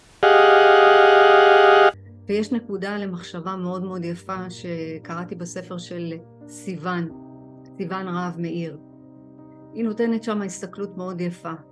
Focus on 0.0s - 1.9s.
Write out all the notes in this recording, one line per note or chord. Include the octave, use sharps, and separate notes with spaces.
G4 G#4 D#5 F5 F#5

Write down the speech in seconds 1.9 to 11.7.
ויש נקודה למחשבה מאוד מאוד יפה שקראתי בספר של סיוון, סיוון רהב מאיר. היא נותנת שם הסתכלות מאוד יפה.